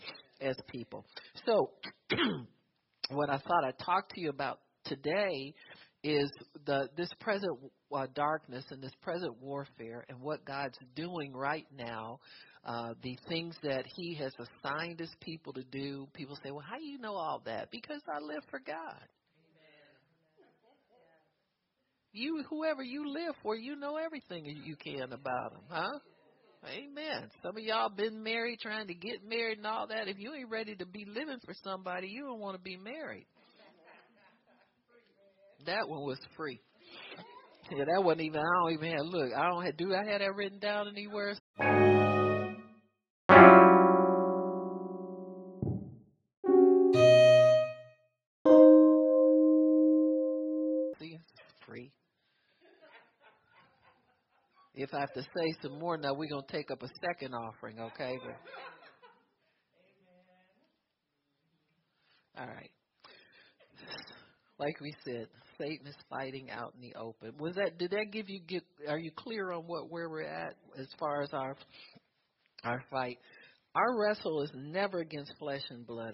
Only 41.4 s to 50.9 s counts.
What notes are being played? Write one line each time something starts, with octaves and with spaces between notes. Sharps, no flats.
D2 G#2 A3 F#4 C#5 D#5 G#5
F#3 G3 C#4 E4 F4
C#4 F#4 G4
B2 D#5
D#4 C5